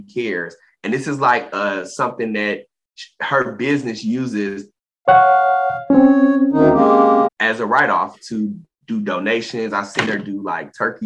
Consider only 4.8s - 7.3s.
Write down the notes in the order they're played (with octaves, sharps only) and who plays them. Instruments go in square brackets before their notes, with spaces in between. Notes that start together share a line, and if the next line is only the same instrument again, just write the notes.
[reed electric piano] C#5 F#5 [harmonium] F5
[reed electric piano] C4 C#4 [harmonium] C#5
[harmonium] D2 D#3 D#4
G#3 A#3 G4